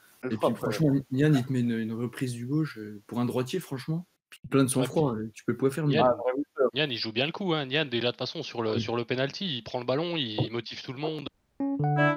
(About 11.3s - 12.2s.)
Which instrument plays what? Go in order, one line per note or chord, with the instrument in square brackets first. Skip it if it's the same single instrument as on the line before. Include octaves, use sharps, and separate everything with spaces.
[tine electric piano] C#4
D3 F#5
[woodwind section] D4 E4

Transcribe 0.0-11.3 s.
Et puis franchement, Yann, il te met une, une reprise du gauche pour un droitier, franchement. Plein de sang-froid. euh, Tu peux pas faire mieux. Yann, Ah. Yann, il joue bien le coup. Hein. Yann, de toute façon, sur le, Oui. sur le penalty, il prend le ballon, il motive tout le monde.